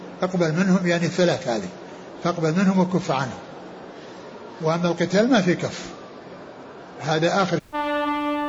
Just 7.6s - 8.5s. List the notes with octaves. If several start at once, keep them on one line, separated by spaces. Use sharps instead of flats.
D4
D4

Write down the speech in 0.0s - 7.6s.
فاقبل منهم يعني الثلاث هذه. فاقبل منهم وكف عنهم. وأما القتال ما في كف. هذا آخر